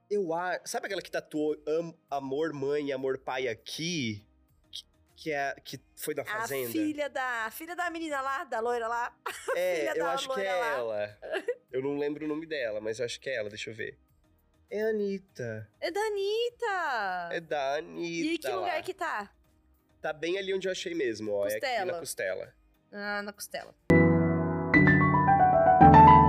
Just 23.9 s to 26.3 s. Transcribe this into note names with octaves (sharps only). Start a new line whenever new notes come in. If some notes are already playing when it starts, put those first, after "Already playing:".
Already playing: F#2 E3 B3 B6
F#2 D3 F#3 B6
A6
C#6
B5
G5
F#5
E5
F#5
E2 D3 A3 G5
A5
B5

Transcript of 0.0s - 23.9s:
Eu acho. Sabe aquela que tatuou am- amor mãe e amor pai aqui? Que, é que foi da fazenda? A filha da. A filha da menina lá, da loira lá. é, eu acho que é lá. ela. Eu não lembro o nome dela, mas eu acho que é ela, deixa eu ver. É a Anitta. É da Anitta. É da Anitta. e que lá. lugar que tá? Tá bem ali onde eu achei mesmo, ó. É aqui Costela. na costela. Ah, na costela.